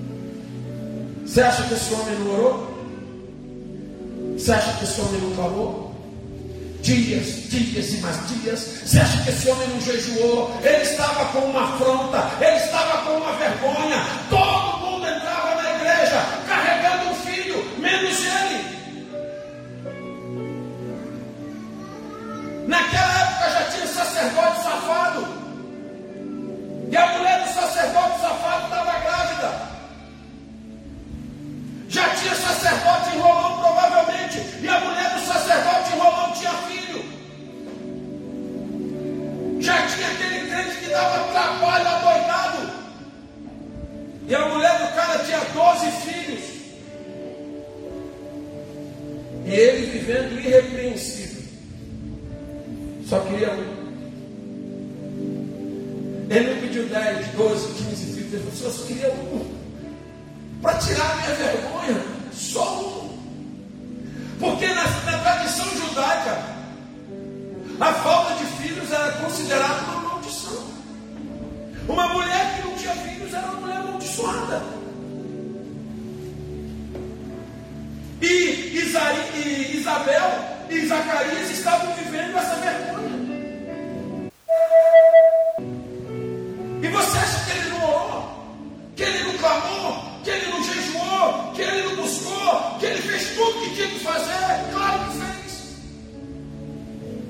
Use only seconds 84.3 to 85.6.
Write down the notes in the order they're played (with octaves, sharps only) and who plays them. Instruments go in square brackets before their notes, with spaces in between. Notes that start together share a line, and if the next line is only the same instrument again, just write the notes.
[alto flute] E5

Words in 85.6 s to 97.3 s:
E você acha que ele não orou? Que ele não clamou? Que ele não jejuou? Que ele não buscou? Que ele fez tudo que tinha que fazer? Claro que fez.